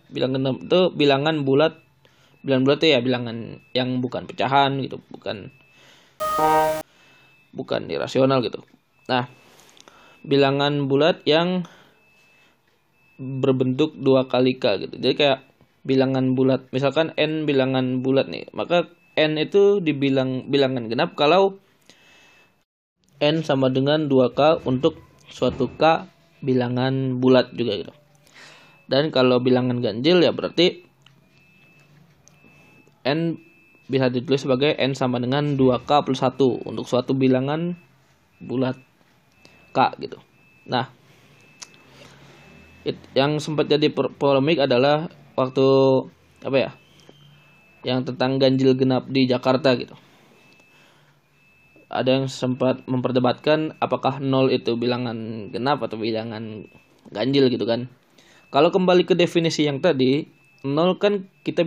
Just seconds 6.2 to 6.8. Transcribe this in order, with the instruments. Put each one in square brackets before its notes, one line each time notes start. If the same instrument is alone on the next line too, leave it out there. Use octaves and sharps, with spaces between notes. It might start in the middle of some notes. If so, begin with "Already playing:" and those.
Already playing: [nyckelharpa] D#5
[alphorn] D#3